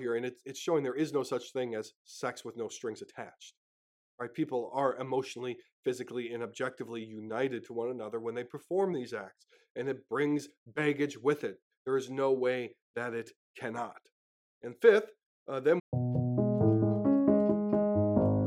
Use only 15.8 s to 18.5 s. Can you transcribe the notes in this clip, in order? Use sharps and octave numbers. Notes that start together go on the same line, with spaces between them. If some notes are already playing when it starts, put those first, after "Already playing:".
B2
B2
G#3
A2
G#3
C#4
G#3
G#3
G#3
G#2
G#1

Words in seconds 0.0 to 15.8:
here, and it's it's showing there is no such thing as sex with no strings attached. Right? People are emotionally, physically, and objectively united to one another when they perform these acts, and it brings baggage with it. There is no way that it cannot. And fifth, uh, then